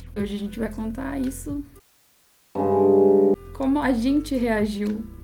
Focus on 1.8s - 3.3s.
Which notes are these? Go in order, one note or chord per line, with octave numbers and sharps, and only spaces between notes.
G2 C#3 G#3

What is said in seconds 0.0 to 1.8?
Hoje a gente vai contar isso,